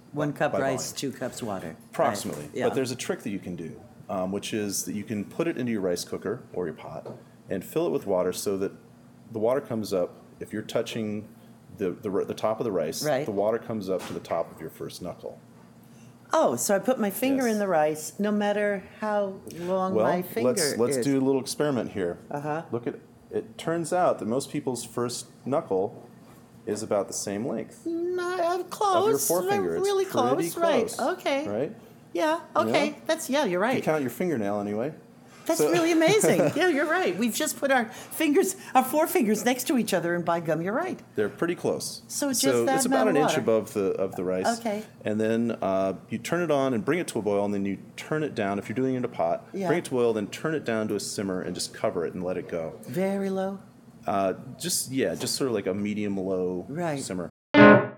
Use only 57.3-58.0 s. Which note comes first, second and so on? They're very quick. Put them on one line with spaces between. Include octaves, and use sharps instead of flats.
D4 G#3 C3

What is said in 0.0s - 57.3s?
One cup by rice, volume. two cups water. Approximately. Right. Yeah. But there's a trick that you can do, um, which is that you can put it into your rice cooker or your pot and fill it with water so that the water comes up. If you're touching the, the, the top of the rice, Right. the water comes up to the top of your first knuckle. oh, so I put my finger Yes. in the rice, no matter how long Well, my finger let's, let's is. do a little experiment here. Uh-huh. Look at it. Turns out that most people's first knuckle is about the same length No, I'm close. of your uh, forefinger. I'm It's really pretty close. Right. Okay. Right? Yeah. Okay. Yeah. That's yeah. You're You right. count your fingernail anyway. That's so- really amazing. yeah, you're right. We've just put our fingers, our forefingers next to each other, and by gum, you're right. They're pretty close. So it's just that it's about an inch above the of the rice. Okay. And then uh, you turn it on and bring it to a boil, and then you turn it down. If you're doing it in a pot, Yeah. bring it to boil, then turn it down to a simmer and just cover it and let it go. Very low. Uh, just yeah, just sort of like a medium low Right, simmer.